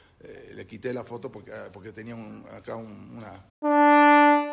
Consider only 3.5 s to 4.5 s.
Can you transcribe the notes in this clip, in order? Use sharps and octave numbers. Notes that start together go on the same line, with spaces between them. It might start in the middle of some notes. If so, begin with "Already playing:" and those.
D4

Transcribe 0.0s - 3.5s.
eh, le quité la foto porque, ah, porque tenía acá un,